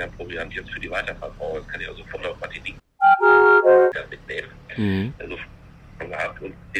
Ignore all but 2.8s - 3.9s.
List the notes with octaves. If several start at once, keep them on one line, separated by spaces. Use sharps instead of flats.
G5 G#5 F6
F#4 G#4 A#5 F6
F#4 C5 D#5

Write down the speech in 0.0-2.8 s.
an Proviant jetzt für die Weiterfahrt brauche, das kann ich also von der Martinique